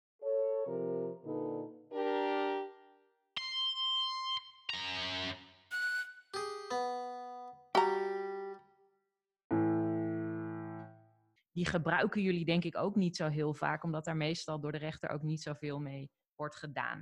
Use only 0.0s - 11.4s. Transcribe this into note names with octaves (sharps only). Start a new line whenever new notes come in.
A4 C#5
C3 F3 A#4
A#2 D3 D#4 A4 B4
D4 G4 A#4
C6
F#2 A#5
F#6
G4 G#4
B3
G3 F#4 G4 A#5
A2 E3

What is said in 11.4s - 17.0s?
die gebruiken jullie denk ik ook niet zo heel vaak, omdat daar meestal door de rechter ook niet zoveel mee wordt gedaan.